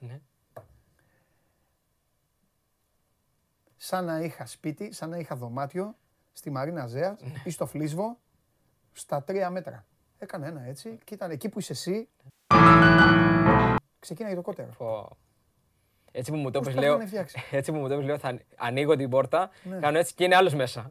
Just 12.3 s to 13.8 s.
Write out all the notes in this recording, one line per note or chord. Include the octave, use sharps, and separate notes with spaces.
B1 A2 E3 D6
E6
F#6
B1 A2 E3 F#6
C2 B2 A3 C4